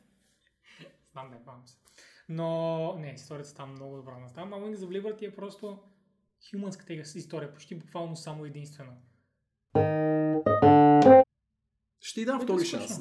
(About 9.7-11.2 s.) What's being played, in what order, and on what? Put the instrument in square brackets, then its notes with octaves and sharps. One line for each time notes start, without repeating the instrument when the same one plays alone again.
[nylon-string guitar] D#3
D#5
D3
C4